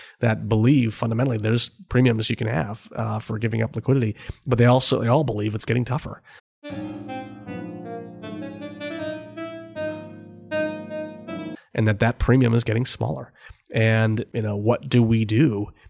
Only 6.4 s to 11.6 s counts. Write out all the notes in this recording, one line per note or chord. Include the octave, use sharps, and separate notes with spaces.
D4
A#1 G#2 F3 C#4
C4
A#1 G#2 F3 B3
A#3
A#1 G#2 F3 A3
C#4
D4
D4
E4
A#1 G#2 F3 D#4
E4
G#1 G#2 F3 A#3 C#4 D#4
G#1 G#2 F3 A#3 C#4 D#4
D#4
G#1 G#2 F3 A#3 C#4 E4
E4